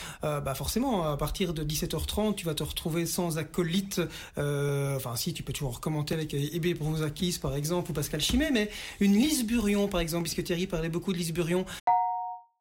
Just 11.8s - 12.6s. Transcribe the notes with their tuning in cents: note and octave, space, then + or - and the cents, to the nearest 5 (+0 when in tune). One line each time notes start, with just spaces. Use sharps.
F#5 -25 A#5 +0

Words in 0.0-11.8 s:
Euh, bah forcément, à partir de 17h30, tu vas te retrouver sans acolyte. Enfin, si, tu peux toujours commenter avec Ebe Brouzakis, par exemple, ou Pascal Chimé, mais une Lise Burion, par exemple, puisque Thierry parlait beaucoup de Lise Burion,